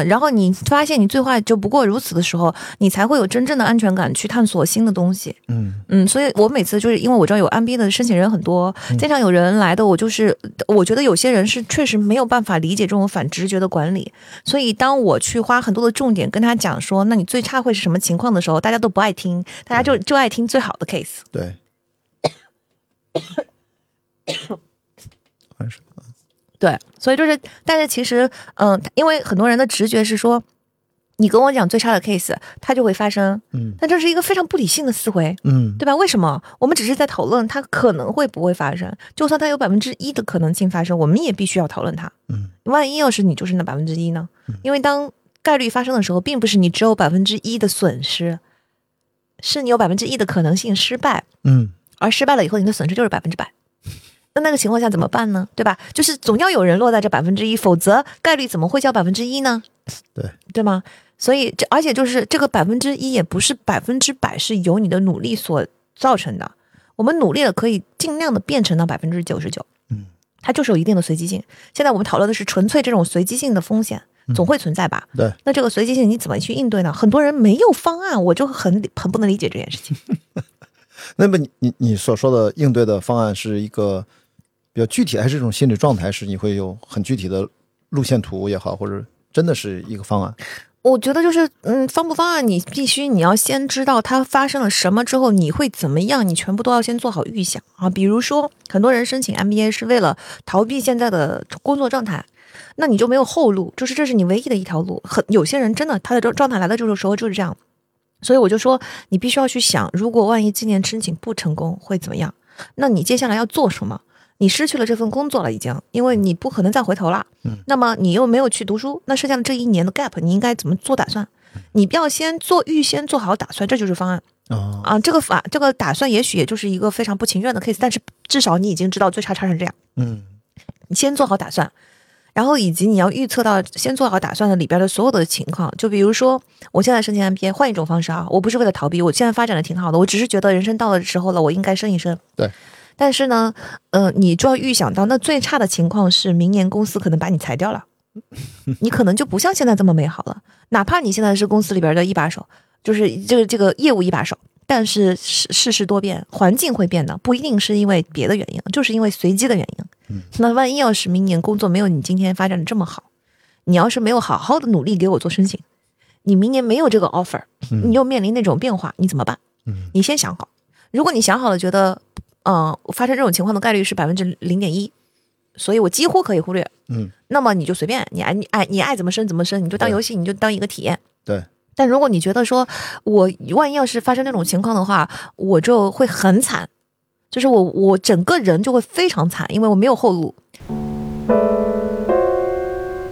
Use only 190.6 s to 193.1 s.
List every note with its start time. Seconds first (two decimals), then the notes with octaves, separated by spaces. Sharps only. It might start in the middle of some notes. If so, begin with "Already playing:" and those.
190.69 D2
191.28 G#3 A3 B4 D5 E5
192.08 F4 F#4 C5 C#5 D#5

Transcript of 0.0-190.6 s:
然后你发现你最坏就不过如此的时候，你才会有真正的安全感去探索新的东西。嗯嗯，所以我每次就是因为我知道有 MBA 的申请人很多，经常有人来的，我就是 我觉得有些人是确实没有办法理解这种反直觉的管理，所以当我去花很多的重点跟他讲说，那你最差会是什么情况的时候，大家都不爱听，大家就就爱听最好的 case。对，还是对，所以就是，但是其实，嗯，因为很多人的直觉是说，你跟我讲最差的 case，它就会发生，嗯但这是一个非常不理性的思维，嗯对吧？为什么？我们只是在讨论它可能会不会发生，就算它有百分之一的可能性发生，我们也必须要讨论它。嗯，万一要是你就是那百分之一呢？因为当概率发生的时候，并不是你只有百分之一的损失，是你有百分之一的可能性失败，嗯而失败了以后，你的损失就是百分之百。那那个情况下怎么办呢？对吧？就是总要有人落在这百分之一，否则概率怎么会叫百分之一呢？对对吗？所以这而且就是这个百分之一也不是百分之百是由你的努力所造成的，我们努力了可以尽量的变成到百分之九十九，嗯，它就是有一定的随机性。现在我们讨论的是纯粹这种随机性的风险，总会存在吧？对，那这个随机性你怎么去应对呢？很多人没有方案，我就很很不能理解这件事情。那么你你你所说的应对的方案是一个比较具体，还是一种心理状态？是你会有很具体的路线图也好，或者真的是一个方案？我觉得就是，嗯，方不方案，你必须你要先知道它发生了什么之后你会怎么样，你全部都要先做好预想啊。比如说，很多人申请 MBA 是为了逃避现在的工作状态，那你就没有后路，就是这是你唯一的一条路。很有些人真的他的状状态来的这个时候就是这样，所以我就说，你必须要去想，如果万一今年申请不成功会怎么样？那你接下来要做什么？你失去了这份工作了，已经，因为你不可能再回头了。嗯，那么你又没有去读书，那剩下的这一年的 gap，你应该怎么做打算？你要先做预先做好打算，这就是方案。哦，啊，这个法这个打算也许也就是一个非常不情愿的 case，但是至少你已经知道最差差成这样，嗯 你先做好打算，然后以及你要预测到先做好打算的里边的所有的情况，就比如说 我现在申请 MBA，换一种方式啊，我不是为了逃避，我现在发展的挺好的，我只是觉得人生到了时候了，我应该升一升。对。但是呢，呃，你就要预想到，那最差的情况是明年公司可能把你裁掉了，你可能就不像现在这么美好了。哪怕你现在是公司里边的一把手，就是这个这个业务一把手，但是世世事多变，环境会变的，不一定是因为别的原因，就是因为随机的原因。那万一要是明年工作没有你今天发展的这么好，你要是没有好好的努力给我做申请，你明年没有这个 offer，你又面临那种变化，你怎么办？嗯你先想好。如果你想好了，觉得嗯，呃，发生这种情况的概率是百分之零点一，所以我几乎可以忽略，嗯，那么你就随便，你爱你爱你爱怎么升怎么升，你就当游戏，你就当一个体验。对，但如果你觉得说我万一要是发生那种情况的话，我就会很惨，就是我我整个人就会非常惨，因为我没有后路。